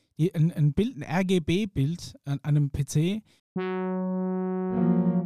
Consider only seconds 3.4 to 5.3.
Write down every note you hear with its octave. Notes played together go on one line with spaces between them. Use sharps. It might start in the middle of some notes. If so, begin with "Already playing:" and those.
F#3
F3 A#3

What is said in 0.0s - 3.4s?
die, ein, ein Bild, ein RGB-Bild an, an einem PC,